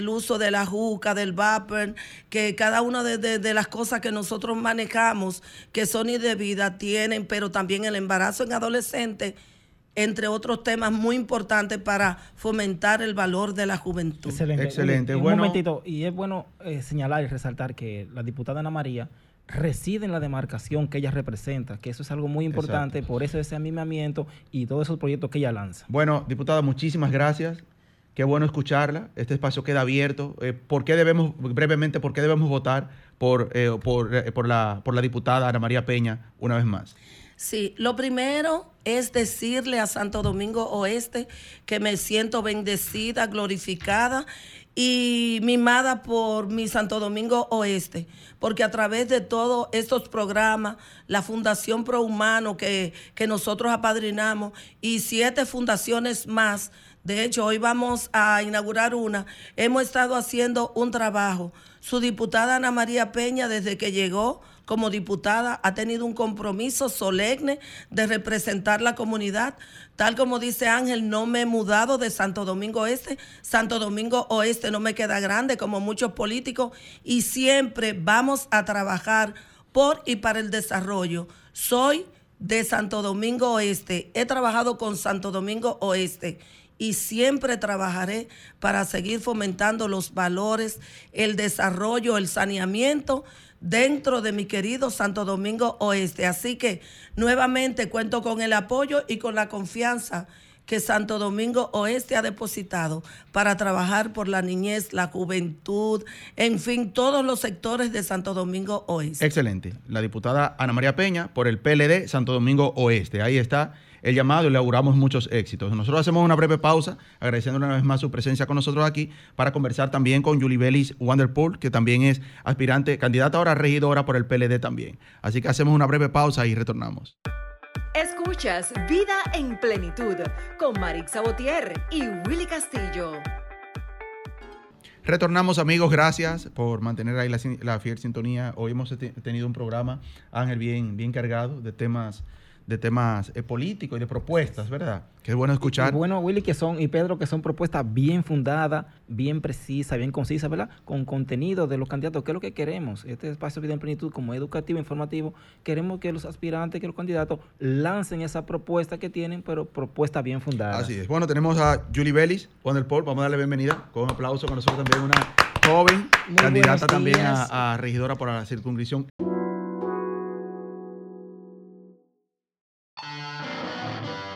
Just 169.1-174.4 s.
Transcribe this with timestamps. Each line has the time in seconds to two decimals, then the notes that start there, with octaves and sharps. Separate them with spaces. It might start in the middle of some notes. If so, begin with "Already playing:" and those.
169.19 F#3 B3 D4 E4 F4
169.81 F#4 G#4 B4
172.99 D3 A5
173.42 A#3 C4 D4
173.63 B3 D#4 E4 B4 F#5
173.82 A2 D#3 C4 E4
174.04 D4 B4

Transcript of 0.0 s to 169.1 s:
el uso de la juca, del vapor, que cada una de, las cosas que nosotros manejamos, que son indebidas, tienen, pero también el embarazo en adolescentes entre otros temas muy importantes para fomentar el valor de la juventud. Excelente. Excelente. Un momentito, y es bueno eh, señalar y resaltar que la diputada Ana María reside en la demarcación que ella representa, que eso es algo muy importante, Exacto. por eso ese animamiento y todos esos proyectos que ella lanza. Bueno, diputada, muchísimas gracias. Qué bueno escucharla. Este espacio queda abierto. Eh, ¿Por qué debemos, brevemente, por qué debemos votar por, eh, por, eh, por la, por la diputada Ana María Peña una vez más? Sí, lo primero es decirle a Santo Domingo Oeste que me siento bendecida, glorificada y mimada por mi Santo Domingo Oeste, porque a través de todos estos programas, la Fundación Pro Humano que, que nosotros apadrinamos y siete fundaciones más, de hecho hoy vamos a inaugurar una, hemos estado haciendo un trabajo. Su diputada Ana María Peña, desde que llegó, como diputada ha tenido un compromiso solemne de representar la comunidad. Tal como dice Ángel, no me he mudado de Santo Domingo Este. Santo Domingo Oeste no me queda grande como muchos políticos y siempre vamos a trabajar por y para el desarrollo. Soy de Santo Domingo Oeste. He trabajado con Santo Domingo Oeste y siempre trabajaré para seguir fomentando los valores, el desarrollo, el saneamiento dentro de mi querido Santo Domingo Oeste. Así que nuevamente cuento con el apoyo y con la confianza que Santo Domingo Oeste ha depositado para trabajar por la niñez, la juventud, en fin, todos los sectores de Santo Domingo Oeste. Excelente. La diputada Ana María Peña por el PLD Santo Domingo Oeste. Ahí está el llamado y le auguramos muchos éxitos. Nosotros hacemos una breve pausa, agradeciendo una vez más su presencia con nosotros aquí para conversar también con Julie Bellis Wanderpool, que también es aspirante, candidata ahora a regidora por el PLD también. Así que hacemos una breve pausa y retornamos. Escuchas Vida en Plenitud con Marix Sabotier y Willy Castillo. Retornamos amigos, gracias por mantener ahí la, la fiel sintonía. Hoy hemos te- tenido un programa, Ángel, bien, bien cargado de temas, de temas eh, políticos y de propuestas, ¿verdad? Que es bueno escuchar. Y bueno, Willy, que son, y Pedro, que son propuestas bien fundadas, bien precisas, bien concisas, ¿verdad? Con contenido de los candidatos, que es lo que queremos. Este espacio de Vida en Plenitud, como educativo, informativo, queremos que los aspirantes, que los candidatos lancen esa propuesta que tienen, pero propuesta bien fundada. Así es. Bueno, tenemos a Julie Bellis, Wanderpool. Vamos a darle bienvenida con un aplauso con nosotros también una joven Muy candidata también a regidora por la circunscripción